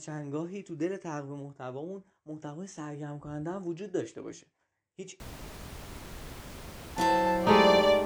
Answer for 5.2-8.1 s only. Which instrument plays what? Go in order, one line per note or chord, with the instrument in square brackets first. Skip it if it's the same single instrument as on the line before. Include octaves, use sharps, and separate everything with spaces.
[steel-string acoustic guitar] F#3 E4 C5 [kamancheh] A5
[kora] G#3 A3 D#4 [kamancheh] G4 [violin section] D5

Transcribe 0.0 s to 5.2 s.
چندگاهی تو دل تقویم محتوامون محتوای سرگرم کننده هم وجود داشته باشه. هیچ